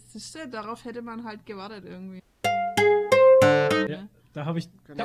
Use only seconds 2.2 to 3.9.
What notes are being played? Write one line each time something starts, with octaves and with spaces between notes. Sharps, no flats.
F5
G#4
C5
D3
D#4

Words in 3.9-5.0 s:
Ne? Da habe ich genau.